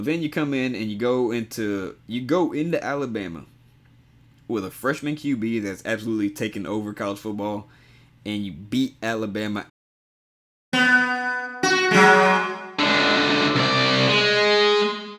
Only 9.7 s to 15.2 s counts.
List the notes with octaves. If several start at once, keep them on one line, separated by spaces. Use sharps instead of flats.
B3
F#4
F#3 G#3
C#2 D3
C2 D5
G#3